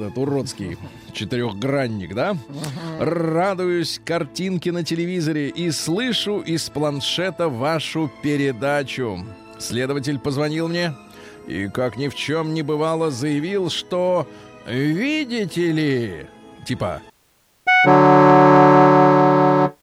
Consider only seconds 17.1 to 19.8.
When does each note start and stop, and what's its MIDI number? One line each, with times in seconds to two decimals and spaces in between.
17.67 17.85 78
17.85 19.65 50
17.85 19.65 54